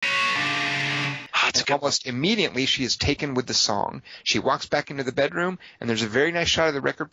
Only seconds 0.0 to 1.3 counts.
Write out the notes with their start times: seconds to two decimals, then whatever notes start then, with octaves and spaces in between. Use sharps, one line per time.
0.03 B4 C#5
0.36 C#3 D4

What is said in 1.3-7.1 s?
Ah, And good almost immediately she is taken with the song. She walks back into the bedroom and there's a very nice shot of the record